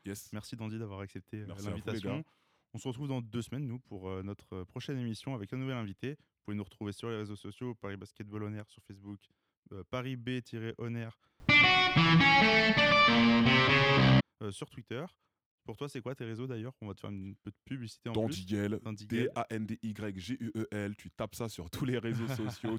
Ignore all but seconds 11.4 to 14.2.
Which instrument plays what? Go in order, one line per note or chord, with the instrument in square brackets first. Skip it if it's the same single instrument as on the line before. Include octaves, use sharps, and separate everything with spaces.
[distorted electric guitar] D4
F#4
E3
C#4
A3
D4
D5
A#2
C3
C#3
C2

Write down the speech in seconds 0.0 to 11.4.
Yes. Merci Dandy d'avoir accepté l'invitation. On se retrouve dans deux semaines, nous, pour euh, notre euh, prochaine émission avec un nouvel invité. Vous pouvez nous retrouver sur les réseaux sociaux, Paris Basketball On Air sur Facebook, euh, Paris B-On Air